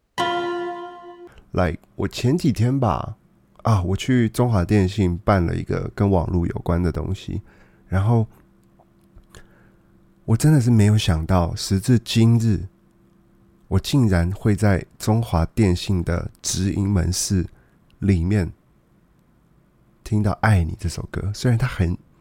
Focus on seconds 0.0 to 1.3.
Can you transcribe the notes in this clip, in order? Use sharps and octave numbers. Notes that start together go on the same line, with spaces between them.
F4 B5